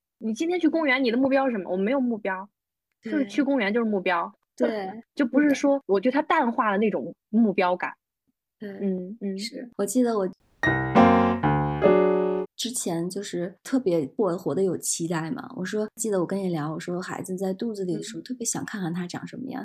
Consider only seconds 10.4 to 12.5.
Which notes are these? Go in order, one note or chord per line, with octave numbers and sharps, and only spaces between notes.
C2 A#6
F#2 A#3 C4
D2
F#3 D4 G#4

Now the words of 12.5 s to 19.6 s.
之前就是特别过活得有期待嘛。我说，记得我跟你聊，我说孩子在肚子里的时候，特别想看看他长什么样。